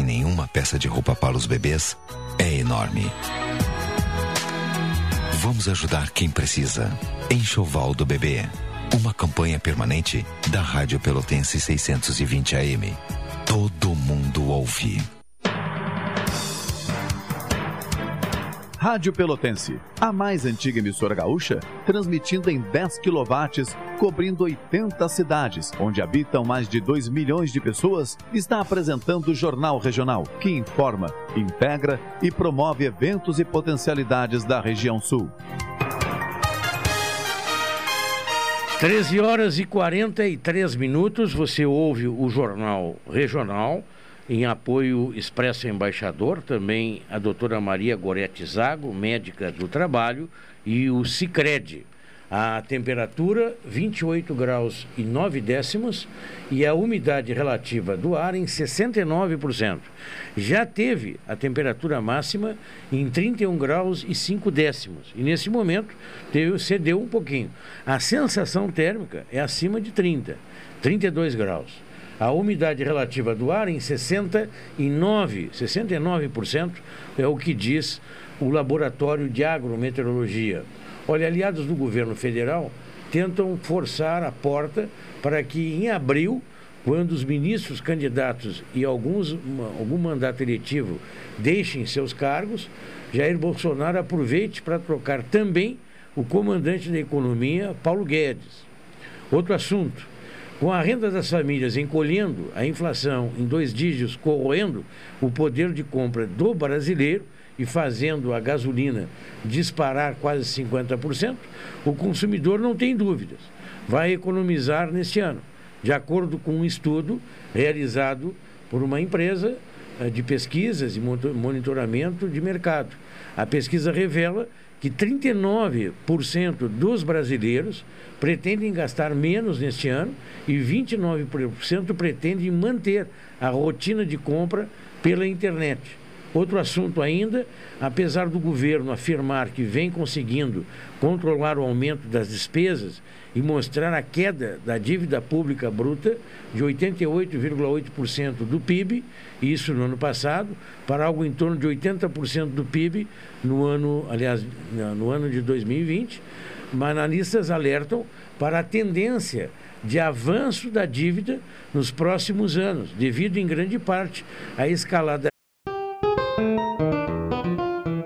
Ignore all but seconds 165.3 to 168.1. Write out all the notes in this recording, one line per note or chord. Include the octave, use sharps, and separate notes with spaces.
G4
G#4
C5
A3
A#5
D#3
D4
E2
B3
F3
F4
E3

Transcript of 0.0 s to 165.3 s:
nenhuma peça de roupa para os bebês é enorme. Vamos ajudar quem precisa. Enxoval do Bebê. Uma campanha permanente da Rádio Pelotense 620 AM. Todo mundo ouve. Rádio Pelotense, a mais antiga emissora gaúcha, transmitindo em 10 kW, cobrindo 80 cidades, onde habitam mais de 2 milhões de pessoas, está apresentando o Jornal Regional, que informa, integra e promove eventos e potencialidades da região sul. 13 horas e 43 minutos, você ouve o Jornal Regional, em apoio Expresso Embaixador, também a doutora Maria Gorete Zago, médica do trabalho, e o Cicred. A temperatura 28 graus e 9 décimos e a umidade relativa do ar em 69%. Já teve a temperatura máxima em 31 graus e 5 décimos e nesse momento teve, cedeu um pouquinho. A sensação térmica é acima de 30, 32 graus. A umidade relativa do ar em 69, 69% é o que diz o Laboratório de Agrometeorologia. Olha, aliados do governo federal tentam forçar a porta para que em abril, quando os ministros candidatos e alguns, algum mandato eletivo deixem seus cargos, Jair Bolsonaro aproveite para trocar também o comandante da economia, Paulo Guedes. Outro assunto. Com a renda das famílias encolhendo, a inflação em dois dígitos corroendo o poder de compra do brasileiro e fazendo a gasolina disparar quase 50%, o consumidor não tem dúvidas, vai economizar neste ano, de acordo com um estudo realizado por uma empresa eh, de pesquisas e monito- monitoramento de mercado. A pesquisa revela que 39% dos brasileiros pretendem gastar menos neste ano e 29% pretendem manter a rotina de compra pela internet. Outro assunto ainda, apesar do governo afirmar que vem conseguindo controlar o aumento das despesas e mostrar a queda da dívida pública bruta de 88,8% do PIB, isso no ano passado, para algo em torno de 80% do PIB no ano, aliás, no ano de 2020, mas analistas alertam para a tendência de avanço da dívida nos próximos anos, devido em grande parte à escalada